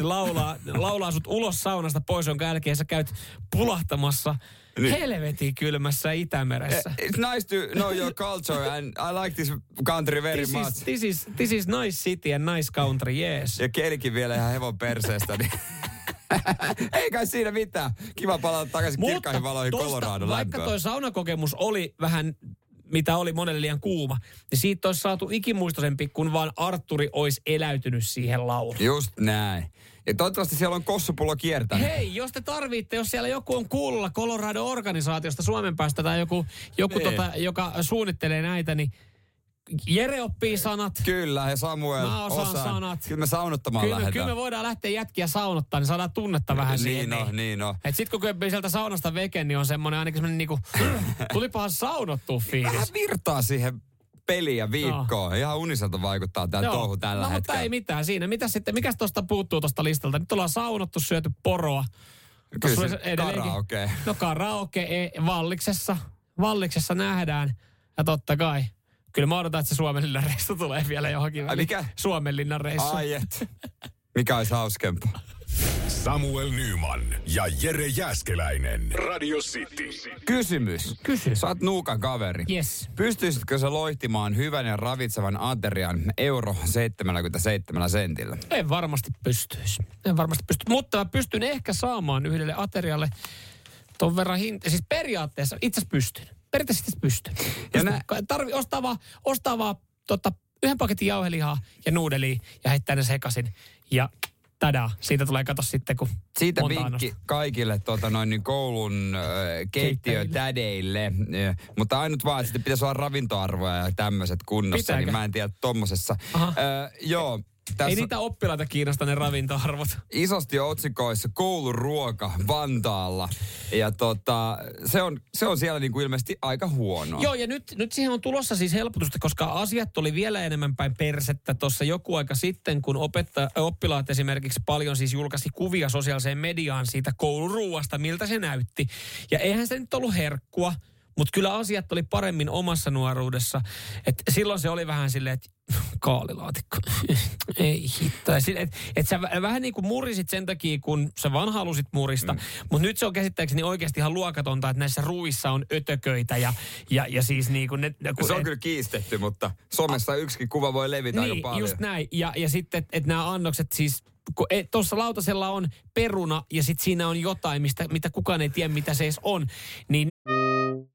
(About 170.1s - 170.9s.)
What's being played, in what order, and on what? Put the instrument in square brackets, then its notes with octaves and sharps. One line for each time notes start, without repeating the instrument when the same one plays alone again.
[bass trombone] C3 [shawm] D#5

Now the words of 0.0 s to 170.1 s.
laulaa, laulaa sut ulos saunasta pois pois, jonka jälkeen sä käyt pulahtamassa Niin. helvetin kylmässä Itämeressä. It's nice to know your culture and I like this country very This much. is, this, is, this is nice city and nice country, yes. Ja kelikin vielä ihan hevon perseestä, niin ei kai siinä mitään. Kiva palata takaisin kirkkaihin valoihin Colorado vaikka lämpöön. toi saunakokemus oli vähän mitä oli monelle liian kuuma, niin siitä olisi saatu ikimuistoisempi, kun vaan Arturi olisi eläytynyt siihen lauluun. Just näin. Ja toivottavasti siellä on kossupullo kiertänyt. Hei, jos te tarvitte, jos siellä joku on kuulolla Colorado-organisaatiosta Suomen päästä tai joku, joku Niin. tota, joka suunnittelee näitä, niin Jere oppii sanat. Kyllä, ja Samuel Mä osaan osaan. sanat. Kyllä me saunottamaan Kyllä, lähdetään. kyllä me voidaan lähteä jätkiä saunottaa, niin saadaan tunnetta vähän siihen. Niin on, niin on. Et sit kun köppii sieltä saunasta veken, niin on semmoinen ainakin semmoinen niinku, tulipahan saunottua fiilis. Vähän virtaa siihen peliin ja viikkoon. Ihan uniselta vaikuttaa tämä touhu tällä no, mutta hetkellä. ei mitään siinä. Mitä sitten, mikäs tuosta puuttuu tuosta listalta? Nyt ollaan saunottu, syöty poroa. Kyllä se karaoke. No karaoke e, Valliksessa. Valliksessa nähdään. Ja totta kai. Kyllä mä odotan, että se Suomenlinnan reissu tulee vielä johonkin. Ai väliin. mikä? Suomenlinnan reissu. Ai et. Mikä olisi hauskempaa? Samuel Nyman ja Jere Jäskeläinen. Radio City. Kysymys. Kysy. Sä oot nuukan kaveri. Yes. Pystyisitkö sä loihtimaan hyvän ja ravitsevan aterian euro 77 sentillä? En varmasti pystyisi. En varmasti pysty. Mutta mä pystyn ehkä saamaan yhdelle aterialle ton verran hinta. Siis periaatteessa itse pystyn. Periaatteessa itse pystyn. Ja Ja nä- Tarvi ostaa vaan, ostaa vaan tota, yhden paketin jauhelihaa ja nuudelia ja heittää ne sekaisin. Ja tada, siitä tulee kato sitten, kun Siitä vinkki annosta. kaikille tota, noin, niin koulun äh, keittiötädeille. Äh, mutta ainut vaan, että pitäisi olla ravintoarvoja ja tämmöiset kunnossa. Pitääkö? Niin mä en tiedä tommosessa. Äh, joo. Tässä Ei niitä oppilaita kiinnosta ne ravintoarvot. isosti otsikoissa kouluruoka Vantaalla. Ja tota, se, on, se on siellä niinku ilmeisesti aika huono. Joo, ja nyt, nyt siihen on tulossa siis helpotusta, koska asiat oli vielä enemmän päin persettä tuossa joku aika sitten, kun opetta, oppilaat esimerkiksi paljon siis julkaisi kuvia sosiaaliseen mediaan siitä kouluruuasta, miltä se näytti. Ja eihän se nyt ollut herkkua, mutta kyllä asiat oli paremmin omassa nuoruudessa. Et silloin se oli vähän silleen, että kaalilaatikko, ei hitto. Sille- Et, et sä vä- vähän niin kuin murisit sen takia, kun sä vaan halusit murista. Mm. Mutta nyt se on käsittääkseni oikeasti ihan luokatonta, että näissä ruuissa on ötököitä ja, ja, ja siis niin kuin ne... Kun, Se on kyllä kiistetty, mutta somessa yksikin kuva voi levitä aika niin, paljon. just näin. Ja, ja sitten, että et nämä annokset siis, tuossa lautasella on peruna ja sitten siinä on jotain, mistä, mitä kukaan ei tiedä, mitä se edes on. Niin